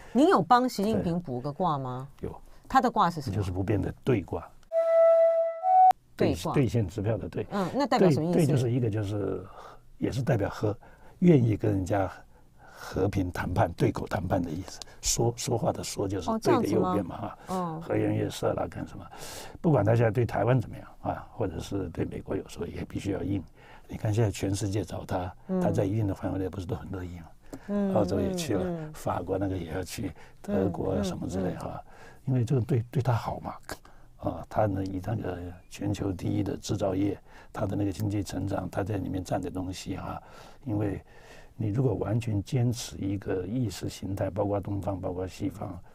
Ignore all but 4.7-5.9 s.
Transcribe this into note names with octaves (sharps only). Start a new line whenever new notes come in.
E5
F#5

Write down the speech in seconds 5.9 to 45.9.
兑兑现支票的对，嗯，那代表什么意思？兑就是一个就是，也是代表和，愿意跟人家和平谈判、对口谈判的意思。说说话的说就是对的右边嘛，哈、和颜悦色啦，干什么？不管他现在对台湾怎么样啊，或者是对美国，有时候也必须要硬。你看现在全世界找他，嗯、他在一定的范围内不是都很乐意吗？嗯，澳洲也去了，嗯、法国那个也要去，德国什么之类哈，因为这个对对他好嘛。啊，他呢以那个全球第一的制造业，他的那个经济成长，他在里面占的东西哈、啊，因为你如果完全坚持一个意识形态，包括东方，包括西方，